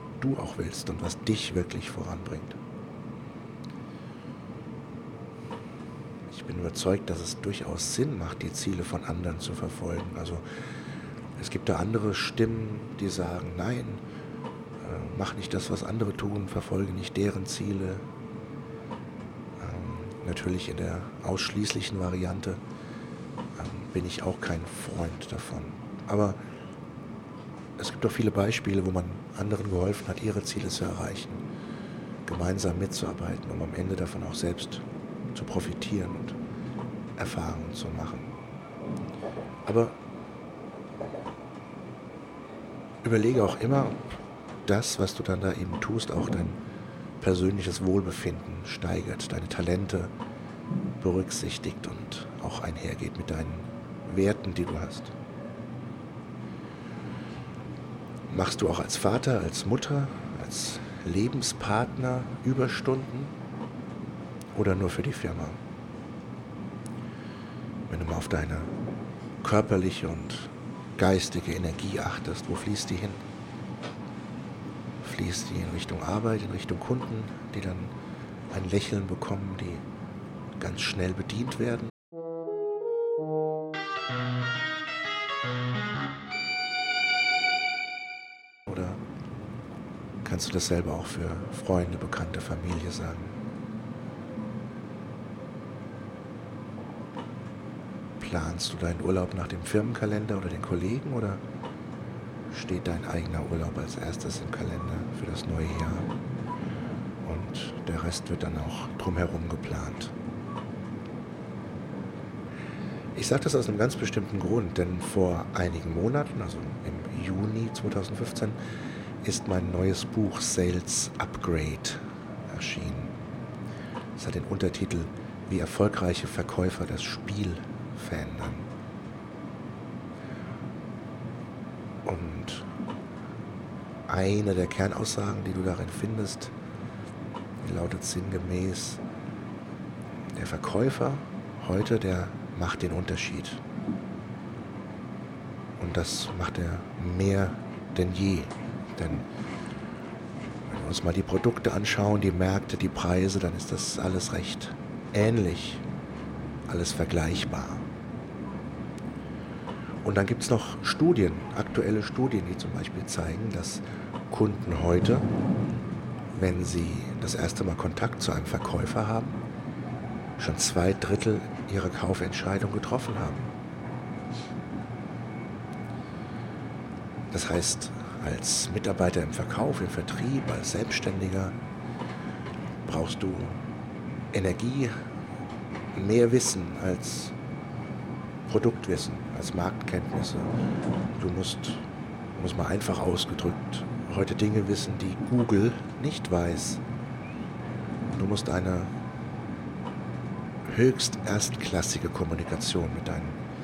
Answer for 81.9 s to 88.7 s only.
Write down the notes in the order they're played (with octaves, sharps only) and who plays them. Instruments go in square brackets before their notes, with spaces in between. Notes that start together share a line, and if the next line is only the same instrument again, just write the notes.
[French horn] E3
G#4
A#4
D#3
[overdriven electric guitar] G4
E5
B2
A#4
D#4
E5
G#4
C#5
B2
G#3
C#2
[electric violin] F#5 D7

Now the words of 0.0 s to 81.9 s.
du auch willst und was dich wirklich voranbringt. Ich bin überzeugt, dass es durchaus Sinn macht, die Ziele von anderen zu verfolgen. Also es gibt da andere Stimmen, die sagen, nein, äh, mach nicht das, was andere tun, verfolge nicht deren Ziele, natürlich in der ausschließlichen Variante ähm, bin ich auch kein Freund davon. Aber es gibt auch viele Beispiele, wo man anderen geholfen hat, ihre Ziele zu erreichen, gemeinsam mitzuarbeiten, um am Ende davon auch selbst zu profitieren und Erfahrungen zu machen. Aber überlege auch immer, ob das, was du dann da eben tust, auch dein persönliches Wohlbefinden steigert, deine Talente berücksichtigt und auch einhergeht mit deinen Werten, die du hast. Machst du auch als Vater, als Mutter, als Lebenspartner Überstunden oder nur für die Firma? Wenn du mal auf deine körperliche und geistige Energie achtest, wo fließt die hin? fließt die in Richtung Arbeit, in Richtung Kunden, die dann ein Lächeln bekommen, die ganz schnell bedient werden?